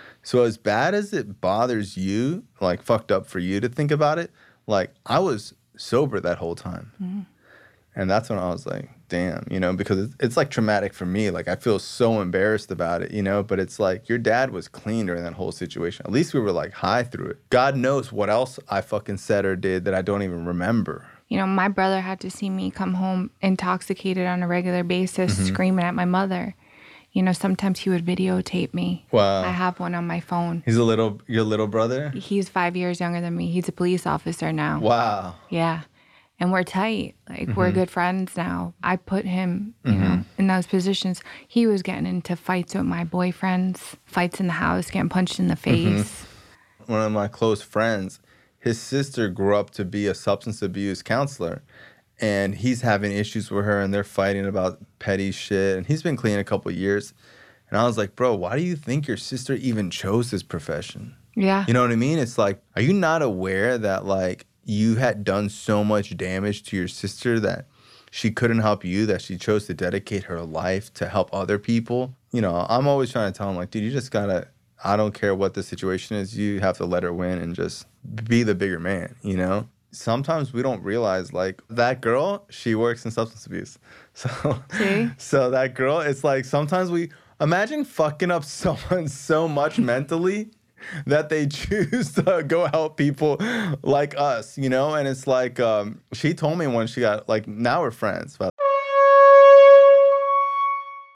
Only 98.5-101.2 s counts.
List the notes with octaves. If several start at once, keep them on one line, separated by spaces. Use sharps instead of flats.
C#5
C#6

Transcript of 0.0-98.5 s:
So as bad as it bothers you, like fucked up for you to think about it, like I was sober that whole time. Mm. And that's when I was like, damn, you know, because it's, it's like traumatic for me. Like, I feel so embarrassed about it, you know, but it's like your dad was clean during that whole situation. At least we were like high through it. God knows what else I fucking said or did that I don't even remember. You know, my brother had to see me come home intoxicated on a regular basis, Mm-hmm. screaming at my mother. You know, sometimes he would videotape me. Wow. I have one on my phone. He's a little, your little brother? He's five years younger than me. He's a police officer now. Wow. Yeah. And we're tight. Like we're Mm-hmm. good friends now. I put him, you know, in those positions. He was getting into fights with my boyfriends, fights in the house, getting punched in the Mm-hmm. face. one of my close friends, his sister grew up to be a substance abuse counselor. And he's having issues with her and they're fighting about petty shit. And he's been clean a couple of years. And I was like, bro, why do you think your sister even chose this profession? Yeah. You know what I mean? It's like, are you not aware that like you had done so much damage to your sister that she couldn't help you, that she chose to dedicate her life to help other people? You know, I'm always trying to tell him, like, dude, you just gotta, I don't care what the situation is, you have to let her win and just be the bigger man, you know? Sometimes we don't realize, like, that girl, she works in substance abuse. So, See? so that girl, it's like sometimes we imagine fucking up someone so much mentally that they choose to go help people like us, you know? And it's like, um, she told me when she got, like, now we're friends, by